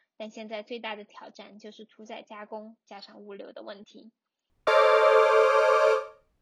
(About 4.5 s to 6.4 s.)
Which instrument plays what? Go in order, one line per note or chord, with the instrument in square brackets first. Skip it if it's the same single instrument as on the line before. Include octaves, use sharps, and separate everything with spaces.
[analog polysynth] A4 C5 C#5 D#5 D6 F6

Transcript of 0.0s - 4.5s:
但现在最大的挑战就是屠宰加工加上物流的问题。